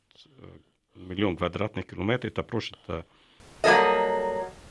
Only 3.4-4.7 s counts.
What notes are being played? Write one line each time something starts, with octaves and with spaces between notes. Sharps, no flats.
F#3 G3 A#3 A4 D#5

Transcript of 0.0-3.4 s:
э, миллион квадратных километров, это площадь э,